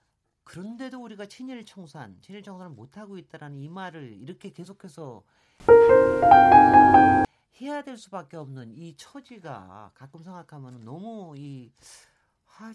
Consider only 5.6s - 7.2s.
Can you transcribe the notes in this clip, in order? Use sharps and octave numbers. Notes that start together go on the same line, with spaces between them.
A#4
C5
F5
G5
G#5
G#5
G5